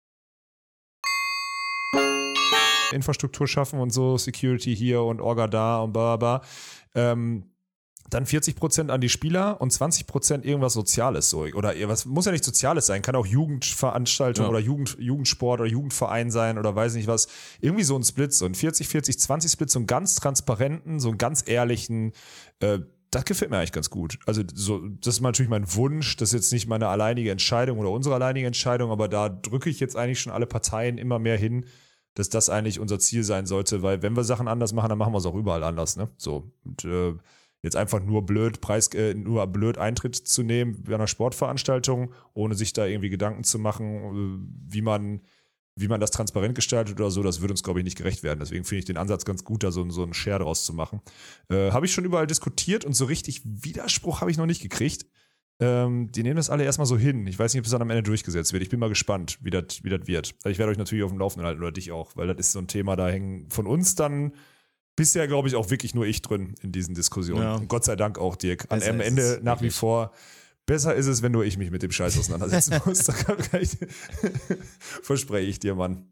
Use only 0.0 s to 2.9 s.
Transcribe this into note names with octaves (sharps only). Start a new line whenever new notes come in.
C#6 C7
C#4 G#4 F5 C#6 F7
C#5 C#6 D6
A4 G5 G#6 A#6 G7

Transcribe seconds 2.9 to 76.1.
Infrastruktur schaffen und so, Security hier und Orga da und bla bla. bla. Ähm, dann 40 Prozent an die Spieler und 20 Prozent irgendwas Soziales so oder was muss ja nicht Soziales sein, kann auch Jugendveranstaltung ja. oder Jugend, Jugendsport oder Jugendverein sein oder weiß nicht was. Irgendwie so ein Split, so ein 40, 40, 20 Split, so einen ganz transparenten, so einen ganz ehrlichen äh, das gefällt mir eigentlich ganz gut. Also so, das ist natürlich mein Wunsch. Das ist jetzt nicht meine alleinige Entscheidung oder unsere alleinige Entscheidung, aber da drücke ich jetzt eigentlich schon alle Parteien immer mehr hin, dass das eigentlich unser Ziel sein sollte, weil wenn wir Sachen anders machen, dann machen wir es auch überall anders. Ne? So und äh, jetzt einfach nur blöd Preis, äh, nur blöd Eintritt zu nehmen bei einer Sportveranstaltung, ohne sich da irgendwie Gedanken zu machen, äh, wie man wie man das transparent gestaltet oder so, das würde uns, glaube ich, nicht gerecht werden. Deswegen finde ich den Ansatz ganz gut, da so, so einen Share draus zu machen. Äh, habe ich schon überall diskutiert und so richtig Widerspruch habe ich noch nicht gekriegt. Ähm, die nehmen das alle erstmal so hin. Ich weiß nicht, ob es dann am Ende durchgesetzt wird. Ich bin mal gespannt, wie das wie das wird. Also ich werde euch natürlich auf dem Laufenden halten oder dich auch, weil das ist so ein Thema, da hängen von uns dann bisher, glaube ich, auch wirklich nur ich drin in diesen Diskussionen. Ja. Und Gott sei Dank auch, Dirk. An, am Ende nach wie vor Besser ist es, wenn nur ich mich mit dem Scheiß auseinandersetzen muss. da kann, kann ich, verspreche ich dir, Mann.